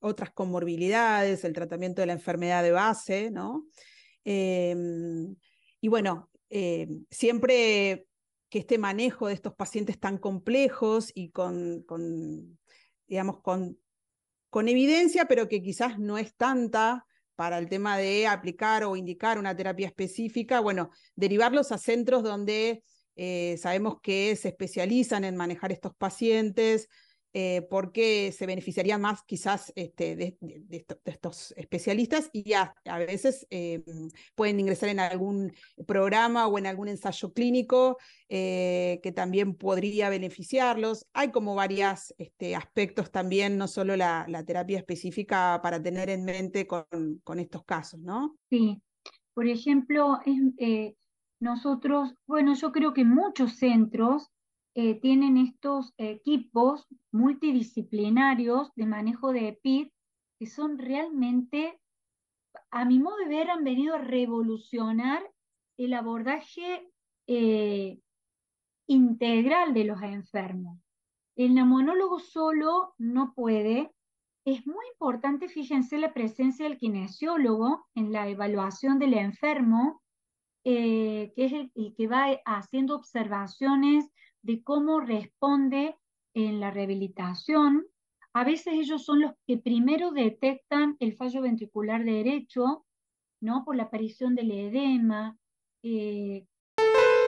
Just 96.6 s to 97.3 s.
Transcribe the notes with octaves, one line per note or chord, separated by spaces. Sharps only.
A4
C5
B4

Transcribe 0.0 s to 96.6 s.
otras comorbilidades, el tratamiento de la enfermedad de base, ¿no? Y bueno, em, siempre que este manejo de estos pacientes tan complejos y con, con digamos, con, con evidencia, pero que quizás no es tanta para el tema de aplicar o indicar una terapia específica, bueno, derivarlos a centros donde eh, sabemos que se especializan en manejar estos pacientes, eh, porque se beneficiarían más quizás este, de, estos especialistas y a, veces eh, pueden ingresar en algún programa o en algún ensayo clínico eh, que también podría beneficiarlos. Hay como varios este, aspectos también, no solo la, terapia específica para tener en mente con, con estos casos, ¿no? Sí, por ejemplo, nosotros, bueno, yo creo que muchos centros eh, tienen estos equipos multidisciplinarios de manejo de EPID que son realmente, a mi modo de ver, han venido a revolucionar el abordaje eh, integral de los enfermos. El neumonólogo solo no puede. Es muy importante, fíjense, la presencia del kinesiólogo en la evaluación del enfermo, eh, que es el que va haciendo observaciones de cómo responde en la rehabilitación. A veces ellos son los que primero detectan el fallo ventricular derecho, ¿no? Por la aparición del edema, eh,